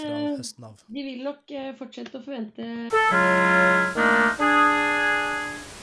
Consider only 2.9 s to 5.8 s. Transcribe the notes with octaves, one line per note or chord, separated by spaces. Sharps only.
A4
C#3 F#3 G#3 E4 F4
D#3 A3 A#3 D4 D#4 F4
D4 G#4